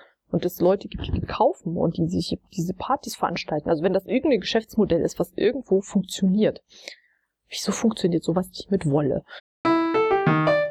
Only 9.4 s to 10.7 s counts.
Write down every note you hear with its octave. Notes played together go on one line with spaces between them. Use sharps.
E4
A4
G4
D#3
D5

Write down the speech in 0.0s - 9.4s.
und es Leute gibt, die kaufen und die sich diese Partys veranstalten, also wenn das irgendein Geschäftsmodell ist, was irgendwo funktioniert, Wieso funktioniert sowas nicht mit Wolle?